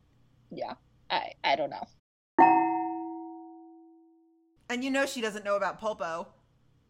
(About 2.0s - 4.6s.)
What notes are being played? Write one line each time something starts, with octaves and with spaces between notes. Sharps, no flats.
E4 F#5 A#5